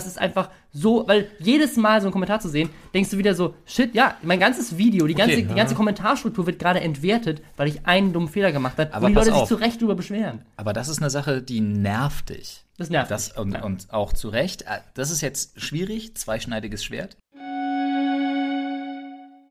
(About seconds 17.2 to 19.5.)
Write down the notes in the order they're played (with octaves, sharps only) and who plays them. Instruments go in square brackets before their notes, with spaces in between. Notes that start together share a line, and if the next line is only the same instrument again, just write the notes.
[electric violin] C#4 F#5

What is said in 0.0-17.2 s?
ist einfach so, weil jedes Mal so einen Kommentar zu sehen, denkst du wieder so, shit, ja, mein ganzes Video, die ganze, Okay. die ganze Kommentarstruktur wird gerade entwertet, weil ich einen dummen Fehler gemacht habe, Aber und die Leute sich auf. zu Recht drüber beschweren. Aber das ist eine Sache, die nervt dich. Das nervt Das, mich. und, und auch zu Recht. Äh, Das ist jetzt schwierig, zweischneidiges Schwert.